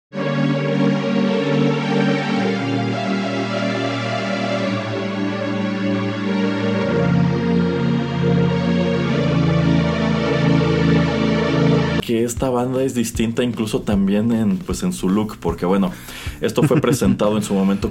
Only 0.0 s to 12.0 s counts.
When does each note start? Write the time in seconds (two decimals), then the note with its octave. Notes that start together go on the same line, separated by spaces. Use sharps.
0.11 D3 G3 A#3 C#4 C#5
0.66 A#4
1.22 A4
1.78 G5
2.34 A#2 G3 C#4 F5
2.89 E5
3.45 D5
4.57 A2 G3 D4 C#5
5.68 C#5
6.24 A#4
6.80 F2 C#3 F3 A#3 A#4
8.47 C#5
9.03 E2 C#3 E3 A3 C#4 D5
9.59 A#4
10.15 A4